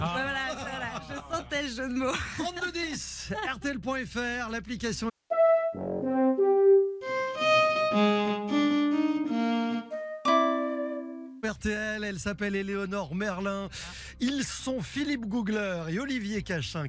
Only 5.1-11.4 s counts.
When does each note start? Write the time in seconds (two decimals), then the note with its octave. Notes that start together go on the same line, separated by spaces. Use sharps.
5.31 E5
5.73 F#1
6.02 C4
6.38 G4
7.04 C5
7.39 D#5
7.93 G#3
8.49 D4
8.92 D#4
9.28 A#3
9.91 D#5
10.25 C4 E4 D5 D6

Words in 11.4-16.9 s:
RTL, elle s'appelle Éléonore Merlin. Ils sont Philippe Googler et Olivier Cachin.